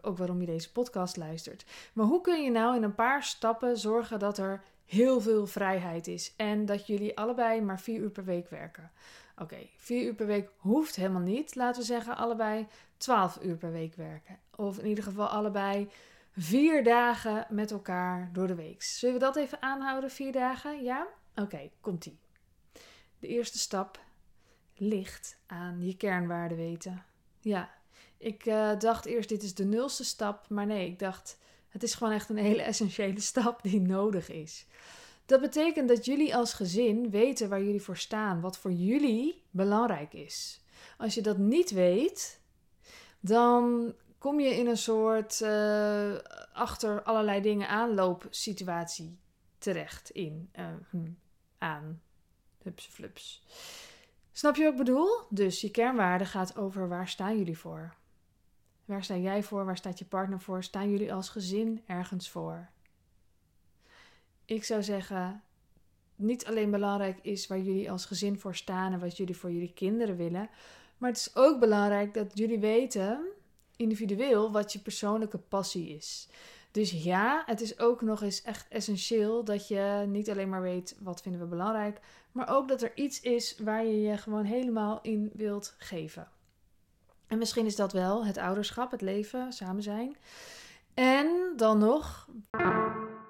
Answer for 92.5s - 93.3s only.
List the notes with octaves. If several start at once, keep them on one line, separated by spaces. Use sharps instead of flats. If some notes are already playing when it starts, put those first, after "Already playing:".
A3
F4
F#3
A3